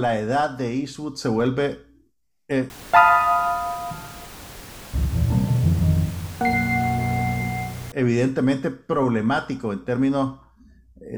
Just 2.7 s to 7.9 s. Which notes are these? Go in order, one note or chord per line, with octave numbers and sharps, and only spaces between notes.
F5 A5 B5 D#6 F6
G#1 C#2
D1 A#1 E2
C3 G3 A#3 D4
B2 D3
F1 F2 E3
G#1 F2 D3 D#3
B1 F#2 A#3 F#5 C7